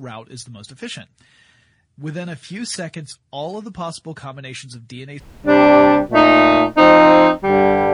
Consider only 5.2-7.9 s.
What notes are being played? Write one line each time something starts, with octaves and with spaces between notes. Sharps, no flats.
C3 G3 D4
A#2 A3 D#4
F3 C4 D#4
G2 D3 G3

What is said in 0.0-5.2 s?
route is the most efficient? Within a few seconds, all of the possible combinations of DNA